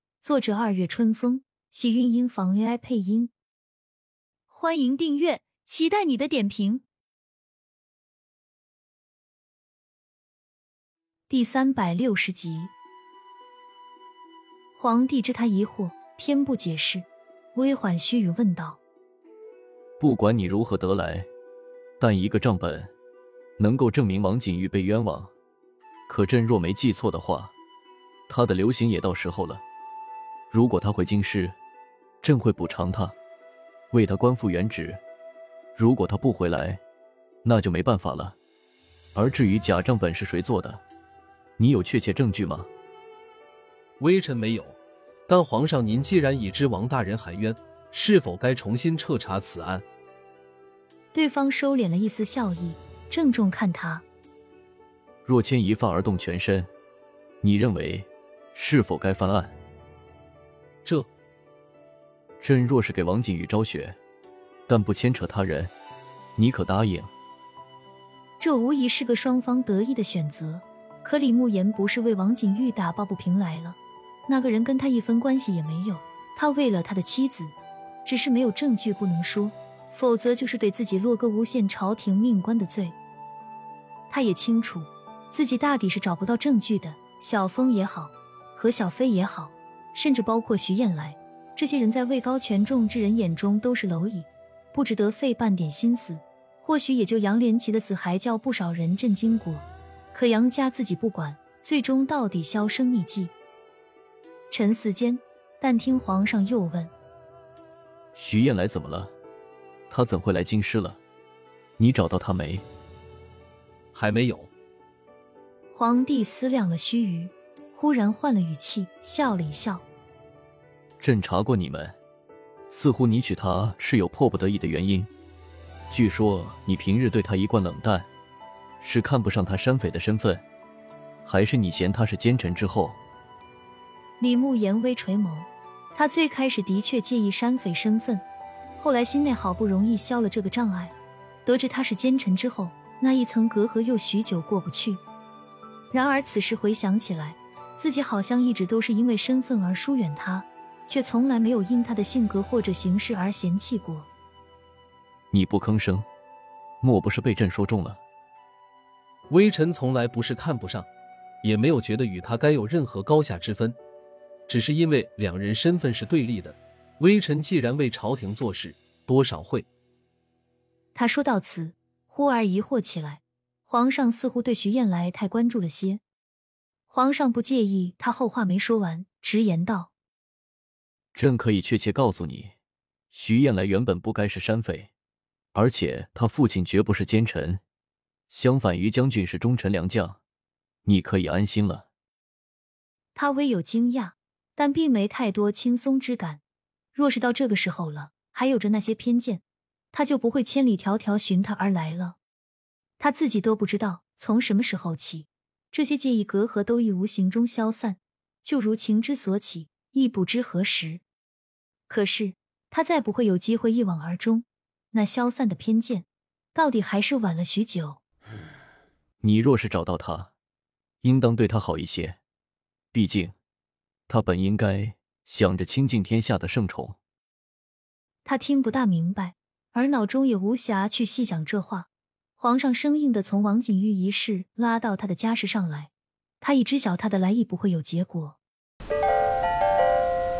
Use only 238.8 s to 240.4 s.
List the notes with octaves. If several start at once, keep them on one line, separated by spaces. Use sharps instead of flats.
A4 D5
G5
C5 F5
F5 A5
D5 G5
C5 F5